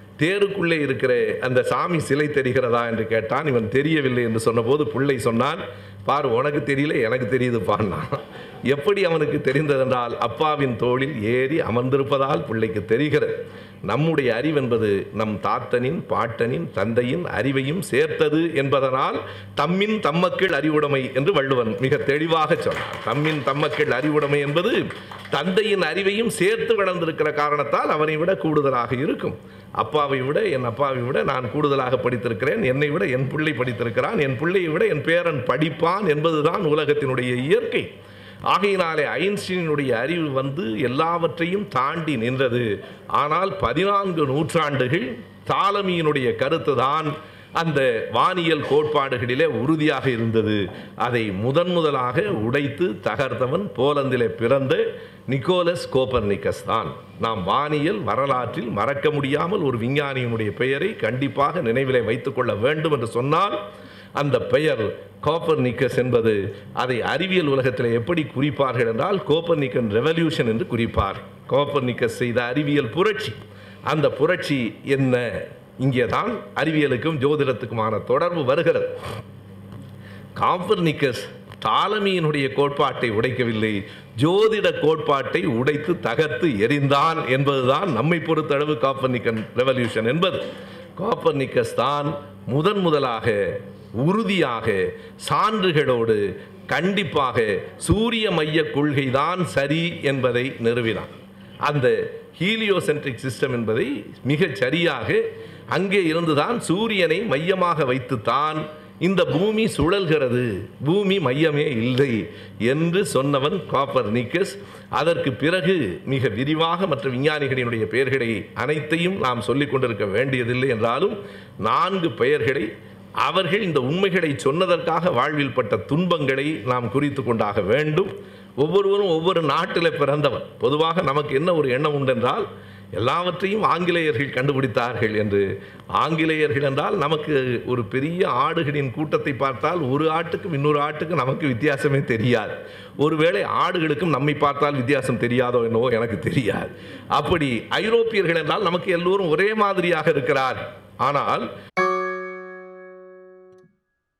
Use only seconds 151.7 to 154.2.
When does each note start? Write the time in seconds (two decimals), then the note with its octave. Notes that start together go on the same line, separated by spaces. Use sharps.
151.77 F#3 C#6 D6 G#6 C#7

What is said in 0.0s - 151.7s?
தேருக்குள்ளே இருக்கிற அந்த சாமி சிலை தெரிகிறதா? என்று கேட்டான். இவன் தெரியவில்லை என்று சொன்னபோது பிள்ளை சொன்னான். பார் உனக்கு தெரியல எனக்கு தெரியுது பான்னா. எப்படி அவனுக்கு தெரிந்ததென்றால் அப்பாவின் தோளில் ஏறி அமர்ந்திருப்பதால் பிள்ளைக்கு தெரிகிறது. நம்முடைய அறிவென்பது நம் தாத்தனின் பாட்டனின் தந்தையின் அறிவையும் சேர்த்தது என்பதனால் தம்மின் தம்மக்கள் அறிவுடைமை என்று வள்ளுவன் மிக தெளிவாக சொன்னார் தம்மின் தம்மக்கள் அறிவுடைமை என்பது தந்தையின் அறிவையும் சேர்த்து வளர்ந்திருக்கிற காரணத்தால் அவனை விட கூடுதலாக இருக்கும். அப்பாவை விட என் அப்பாவை விட நான் கூடுதலாக படித்திருக்கிறேன். என்னை விட என் பிள்ளை படித்திருக்கிறான். என் பிள்ளையை விட என் பேரன் படிப்பான் என்பதுதான் உலகத்தினுடைய இயற்கை. ஆகையினாலே ஐன்ஸ்டீனுடைய அறிவு வந்து எல்லாவற்றையும் தாண்டி நின்றது. ஆனால் பதினான்கு நூற்றாண்டுகள் தாலமியினுடைய கருத்து தான் அந்த வானியல் கோட்பாடுகளிலே உறுதியாக இருந்தது. அதை முதன் முதலாக உடைத்து தகர்த்தவன் போலந்திலே பிறந்த நிக்கோலஸ் கோப்பர்னிக்கஸ் தான். நாம் வானியல் வரலாற்றில் மறக்க முடியாமல் ஒரு விஞ்ஞானியினுடைய பெயரை கண்டிப்பாக நினைவிலே வைத்துக்கொள்ள வேண்டும் என்று சொன்னால் அந்த பெயர் கோப்பர்னிக்கஸ் என்பது அதை அறிவியல் உலகத்தில் எப்படி குறிப்பார்கள் என்றால் கோப்பர் கோப்பர்னிக்கன் ரெவல்யூஷன் என்று குறிப்பார். கோப்பர் நிக்கஸ் செய்த அறிவியல் புரட்சி. அந்த புரட்சி என்ன? இங்கே தான் அறிவியலுக்கும் ஜோதிடத்துக்குமான தொடர்பு வருகிறது. காப்பர் நிக்கஸ் டாலமியினுடைய கோட்பாட்டை உடைக்கவில்லை. ஜோதிட கோட்பாட்டை உடைத்து தகர்த்து எரிந்தான் என்பதுதான் நம்மை பொறுத்தளவு காப்பர்னிக்கன் ரெவல்யூஷன் என்பது. காப்பர்னிக்கஸ் தான் முதன் முதலாக உறுதியாக சான்றுகளோடு கண்டிப்பாக சூரிய மைய கொள்கைதான் சரி என்பதை நிறுவினான். அந்த ஹீலியோசென்ட்ரிக் சிஸ்டம் என்பதை மிகச் சரியாக அங்கே இருந்துதான் சூரியனை மையமாக வைத்துத்தான் இந்த பூமி சுழல்கிறது. பூமி மையமே இல்லை என்று சொன்னவன் காப்பர் நீக்கஸ் அதற்கு பிறகு மிக விரிவாக மற்ற விஞ்ஞானிகளினுடைய பெயர்களை அனைத்தையும் நாம் சொல்லிக் கொண்டிருக்க வேண்டியதில்லை என்றாலும் நான்கு பெயர்களை அவர்கள் இந்த உண்மைகளை சொன்னதற்காக வாழ்வில் பட்ட துன்பங்களை நாம் குறித்து கொண்டாக வேண்டும். ஒவ்வொருவரும் ஒவ்வொரு நாட்டில் பிறந்தவன் பொதுவாக நமக்கு என்ன ஒரு எண்ணம் உண்டென்றால் எல்லாவற்றையும் ஆங்கிலேயர்கள் கண்டுபிடித்தார்கள் என்று. ஆங்கிலேயர்கள் என்றால் நமக்கு ஒரு பெரிய ஆடுகளின் கூட்டத்தை பார்த்தால் ஒரு ஆட்டுக்கும் இன்னொரு ஆட்டுக்கும் நமக்கு வித்தியாசமே தெரியாது. ஒருவேளை ஆடுகளுக்கும் நம்மை பார்த்தால் வித்தியாசம் தெரியாதோ என்னவோ எனக்கு தெரியாது. அப்படி ஐரோப்பியர்கள் என்றால் நமக்கு எல்லோரும் ஒரே மாதிரியாக இருக்கிறார் ஆனால்